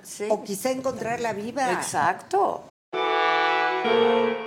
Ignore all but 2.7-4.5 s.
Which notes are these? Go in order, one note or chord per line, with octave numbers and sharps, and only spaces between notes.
E3 F#4 A4 D6
A3 A#3 G#4 A#4 C5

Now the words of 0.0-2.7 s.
sí. O quizá encontrarla viva. Exacto.